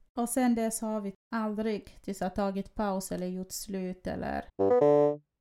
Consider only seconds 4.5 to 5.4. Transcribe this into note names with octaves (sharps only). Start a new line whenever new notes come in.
G2
B3
D3